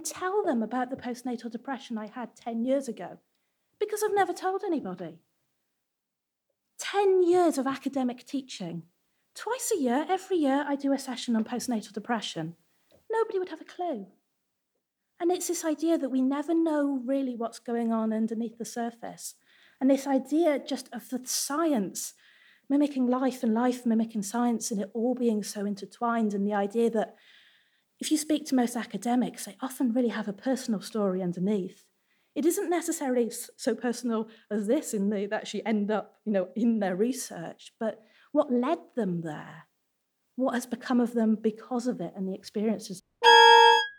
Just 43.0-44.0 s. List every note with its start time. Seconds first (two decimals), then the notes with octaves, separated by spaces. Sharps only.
43.24 A#4 A5 G#6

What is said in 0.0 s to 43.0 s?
tell them about the postnatal depression I had 10 years ago because I've never told anybody. 10 years of academic teaching. Twice a year, every year, I do a session on postnatal depression. Nobody would have a clue. And it's this idea that we never know really what's going on underneath the surface. And this idea just of the science mimicking life and life mimicking science and it all being so intertwined. And the idea that if you speak to most academics, they often really have a personal story underneath. It isn't necessarily so personal as this in the, that actually end up, you know, in their research, but what led them there? What has become of them because of it and the experiences